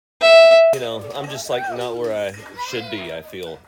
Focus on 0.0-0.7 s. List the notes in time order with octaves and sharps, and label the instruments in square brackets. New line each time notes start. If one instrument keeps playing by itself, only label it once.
[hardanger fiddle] E5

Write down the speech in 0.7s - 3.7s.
you know, I'm just like not where I should be, I feel,